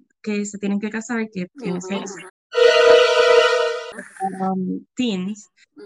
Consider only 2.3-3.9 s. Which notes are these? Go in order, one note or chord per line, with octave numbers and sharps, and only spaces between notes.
A#4 B4 D#5 E5 F6 F#6